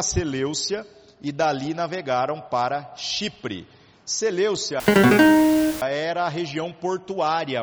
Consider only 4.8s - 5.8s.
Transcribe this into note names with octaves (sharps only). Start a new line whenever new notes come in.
G#3
G3
B2
G#3
D#4